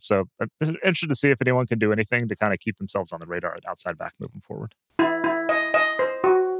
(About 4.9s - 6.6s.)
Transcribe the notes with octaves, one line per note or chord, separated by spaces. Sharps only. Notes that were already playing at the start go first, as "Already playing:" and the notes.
E4
E4
D#5
D#5
C5
F#4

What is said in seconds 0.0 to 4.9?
So, I'm interested to see if anyone can do anything to kind of keep themselves on the radar at outside back moving forward.